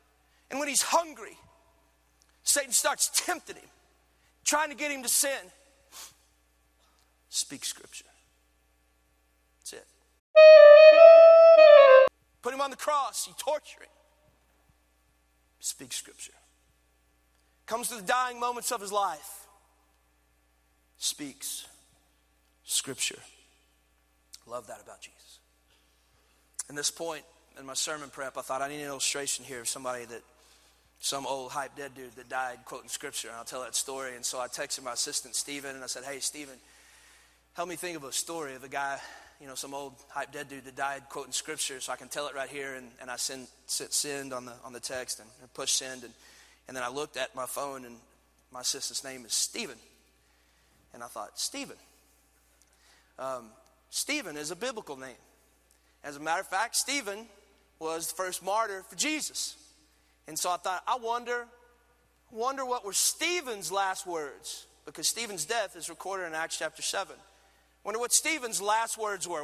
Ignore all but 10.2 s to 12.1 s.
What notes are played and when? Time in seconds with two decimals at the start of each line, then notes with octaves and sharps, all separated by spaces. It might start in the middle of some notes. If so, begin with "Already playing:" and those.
10.36 D#5
10.57 D5
10.77 D#5
10.92 D#5
10.97 E5
11.57 D#5
11.67 D5
11.77 C#5
11.87 C5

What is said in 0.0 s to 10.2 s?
And when he's hungry, Satan starts tempting him, trying to get him to sin. Speak scripture. That's it.